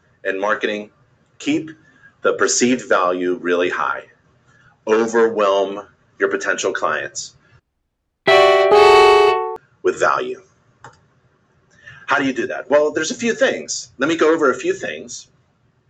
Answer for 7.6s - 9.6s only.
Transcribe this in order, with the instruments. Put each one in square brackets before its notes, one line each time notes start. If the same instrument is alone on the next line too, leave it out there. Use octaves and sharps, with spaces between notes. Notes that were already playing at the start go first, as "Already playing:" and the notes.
[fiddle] F#4 D5 [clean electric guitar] G4 E5
[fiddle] F#4 A4 [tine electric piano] G#4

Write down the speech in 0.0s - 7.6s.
in marketing. Keep the perceived value really high overwhelm your potential clients